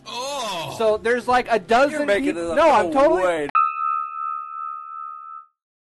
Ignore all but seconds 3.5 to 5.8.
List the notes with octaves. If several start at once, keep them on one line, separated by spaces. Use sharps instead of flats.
D#6 E6